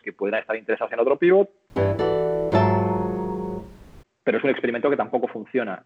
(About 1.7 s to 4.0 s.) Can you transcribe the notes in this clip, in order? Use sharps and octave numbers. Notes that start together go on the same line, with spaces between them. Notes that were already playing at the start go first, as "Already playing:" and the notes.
G2 E3 G3
E3 F#4 A4 D5
G#2 D#3 F#3 F4 E5 A5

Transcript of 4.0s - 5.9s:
pero es un experimento que tampoco funciona.